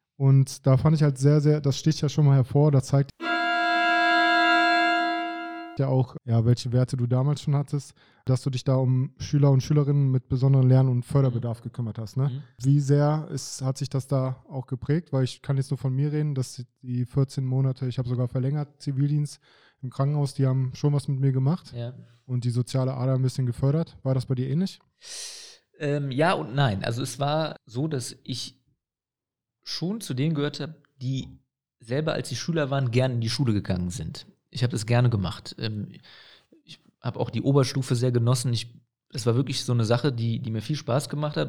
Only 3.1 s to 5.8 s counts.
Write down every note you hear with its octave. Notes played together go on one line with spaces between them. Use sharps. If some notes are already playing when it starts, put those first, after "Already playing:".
E4 F5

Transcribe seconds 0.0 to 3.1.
Und da fand ich halt sehr, sehr, das sticht ja schon mal hervor, das zeigt